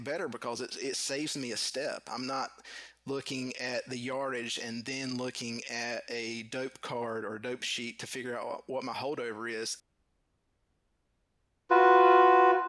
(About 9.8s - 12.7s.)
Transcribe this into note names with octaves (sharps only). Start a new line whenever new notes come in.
F4 F#4 B4